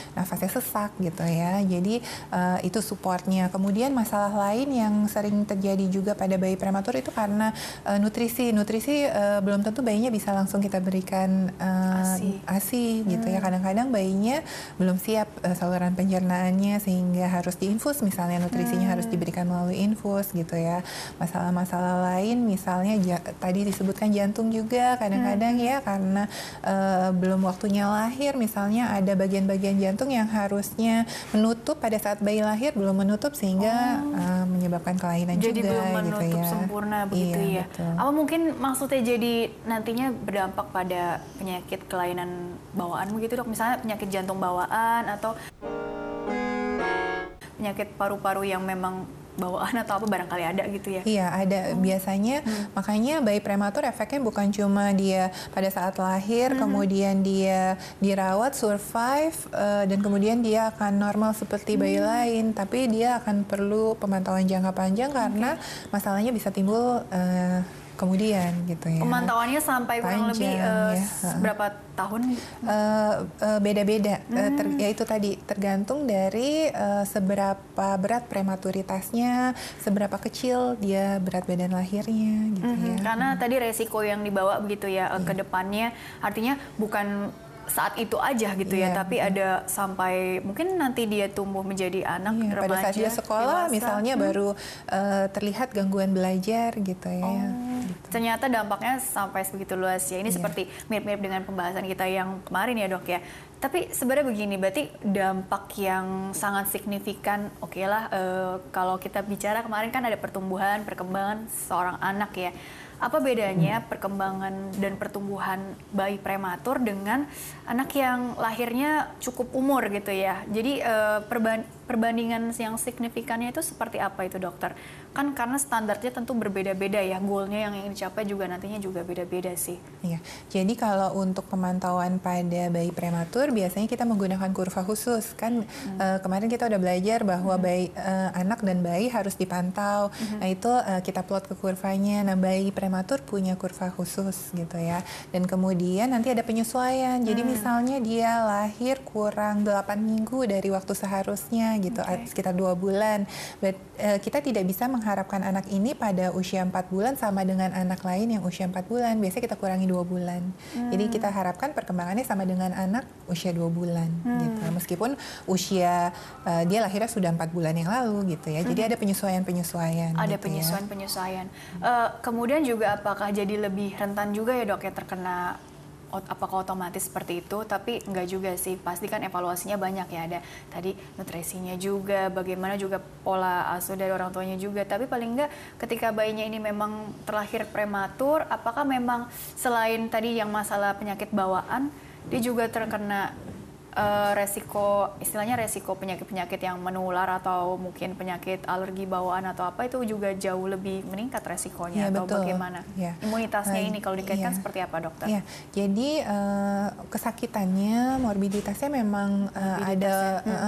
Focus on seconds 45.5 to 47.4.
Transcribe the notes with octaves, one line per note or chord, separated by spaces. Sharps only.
D#3 G#3 A#3 D4
G#3 B3
F3 D#4 F#4 A4 A#4 C#5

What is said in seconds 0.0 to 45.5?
nafasnya sesak gitu gitu ya. Jadi uh, itu supportnya. Kemudian masalah lain yang sering terjadi juga pada bayi prematur itu karena uh, nutrisi. Nutrisi uh, belum tentu bayinya bisa langsung kita berikan uh, ASI, ASI gitu ya. hmm. ya. Kadang-kadang bayinya belum siap uh, saluran pencernaannya sehingga harus diinfus misalnya nutrisinya hmm. harus diberikan melalui infus gitu ya. Masalah-masalah lain misalnya ja, tadi disebutkan jantung juga kadang-kadang hmm. ya karena uh, belum waktunya lahir misalnya ada bagian-bagian jantung yang harusnya menutup pada saat bayi lahir belum menutup sehingga oh. uh, menyebabkan kelainan jadi juga belum gitu menutup gitu ya. sempurna begitu iya, ya. Betul. Apa mungkin maksudnya jadi nantinya berdampak pada penyakit kelainan bawaan begitu dok? Misalnya penyakit jantung bawaan atau